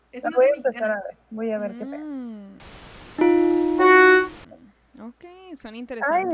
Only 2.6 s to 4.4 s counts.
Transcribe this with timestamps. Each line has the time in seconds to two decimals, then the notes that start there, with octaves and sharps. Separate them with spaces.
3.19 D#4 F4
3.79 F#4